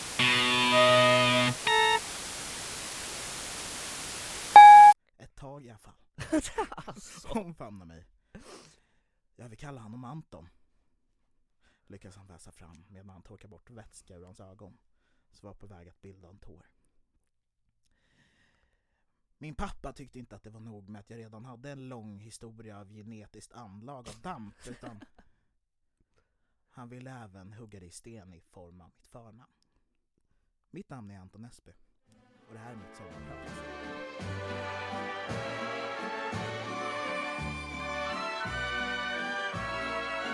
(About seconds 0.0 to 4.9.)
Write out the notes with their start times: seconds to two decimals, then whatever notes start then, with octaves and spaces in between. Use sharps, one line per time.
0.20 B2
0.72 D#5
1.67 A4 A#5
4.56 G#5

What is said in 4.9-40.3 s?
Ett tag i alla fall. Hon famnar mig. Jag vill kalla honom Anton. Lyckas han väsa fram medan han torkar bort vätska ur hans ögon. Så var på väg att bilda en tår. Min pappa tyckte inte att det var nog med att jag redan hade en lång historia av genetiskt anlag av damp utan han ville även hugga det i sten i form av mitt förnamn. Mitt namn är Anton Esby och det här är mitt sommarprat.